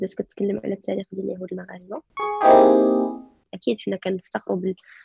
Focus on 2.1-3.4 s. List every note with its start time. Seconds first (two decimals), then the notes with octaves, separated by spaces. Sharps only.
2.17 G#4 C#6
2.41 A#3 C4 D#4 E4 G4 G#4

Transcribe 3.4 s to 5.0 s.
أكيد حنا كنفتخروا بال...